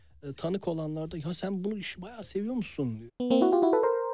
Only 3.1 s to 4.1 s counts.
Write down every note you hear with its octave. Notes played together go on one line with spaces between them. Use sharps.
B3
A#3 C4
E4 F#4
F4 G4
E4 F#4
A4 B4
A#4 C5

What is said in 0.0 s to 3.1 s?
e, tanık olanlar da ya sen bunu işi bayağı seviyor musun?